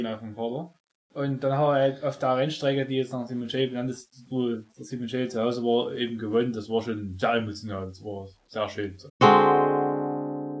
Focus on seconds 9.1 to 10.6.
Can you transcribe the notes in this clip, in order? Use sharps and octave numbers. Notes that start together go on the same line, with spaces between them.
D3 G#3 C4 F#4